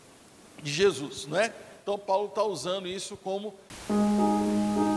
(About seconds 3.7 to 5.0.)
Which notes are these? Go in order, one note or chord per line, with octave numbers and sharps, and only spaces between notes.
G#3
D#4 G#4
G#3
D#4 G#4